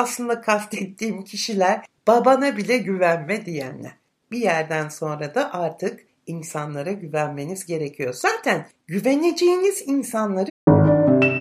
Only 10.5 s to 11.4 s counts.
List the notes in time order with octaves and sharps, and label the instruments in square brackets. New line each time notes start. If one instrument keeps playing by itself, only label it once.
[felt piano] G#1
D4
C3
E7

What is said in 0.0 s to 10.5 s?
aslında kastettiğim kişiler babana bile güvenme diyenler. Bir yerden sonra da artık insanlara güvenmeniz gerekiyor. Zaten güveneceğiniz insanları